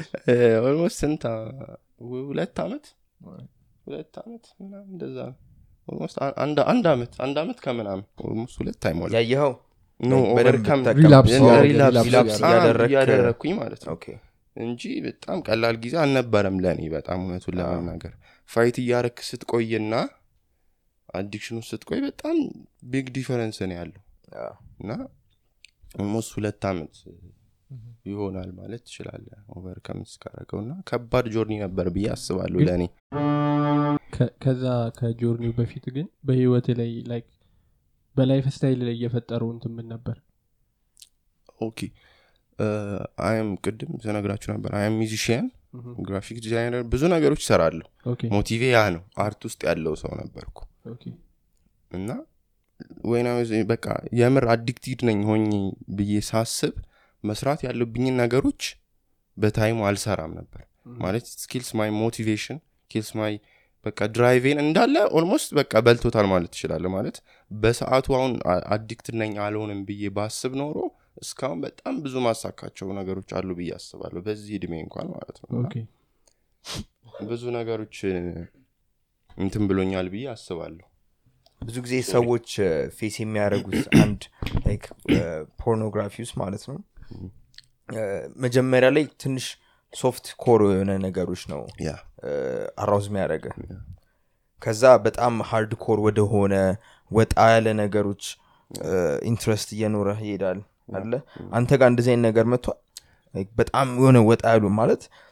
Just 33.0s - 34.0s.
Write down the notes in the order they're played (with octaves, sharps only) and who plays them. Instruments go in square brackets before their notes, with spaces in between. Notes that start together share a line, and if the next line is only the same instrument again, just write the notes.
[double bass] D3